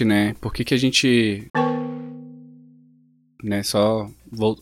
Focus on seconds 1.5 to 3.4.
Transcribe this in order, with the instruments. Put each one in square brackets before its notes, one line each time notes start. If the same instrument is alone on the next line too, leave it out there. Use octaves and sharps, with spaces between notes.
[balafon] D#3 B3 A#4 B4 G5 C#6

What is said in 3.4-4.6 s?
né, só vou